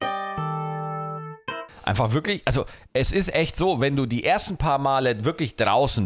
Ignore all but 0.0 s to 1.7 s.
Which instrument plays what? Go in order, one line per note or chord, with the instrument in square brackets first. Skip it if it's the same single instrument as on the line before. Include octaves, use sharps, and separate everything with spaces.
[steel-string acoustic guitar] G3 D5 G5 [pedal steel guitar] D#5
[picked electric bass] D#3 [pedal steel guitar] A4
[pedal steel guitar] E4 A#4 C5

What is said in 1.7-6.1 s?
einfach wirklich, also es ist echt so, wenn du die ersten paar Male wirklich draußen